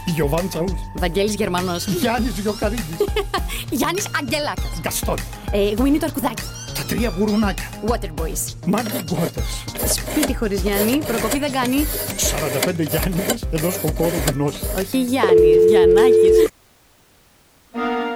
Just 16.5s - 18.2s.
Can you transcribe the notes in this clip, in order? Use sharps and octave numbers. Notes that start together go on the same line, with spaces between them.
A#3 B3 D4 A#4 F5